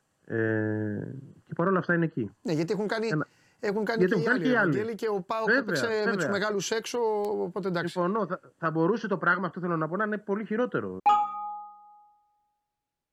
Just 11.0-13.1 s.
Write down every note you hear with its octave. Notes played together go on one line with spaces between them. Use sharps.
G#5 D#6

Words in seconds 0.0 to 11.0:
Ε, και παρόλα αυτά είναι εκεί. Ναι, γιατί έχουν κάνει, Ένα- έχουν κάνει Γιατί και οι έχουν κάνει άλλοι. και οι άλλοι. Ευαγγέλη, και ο Πάοκ Βέβαια, έπαιξε με βέβαια. του μεγάλους έξω. Οπότε εντάξει. Συμφωνώ. Θα, θα μπορούσε το πράγμα αυτό θέλω να πω να είναι πολύ χειρότερο.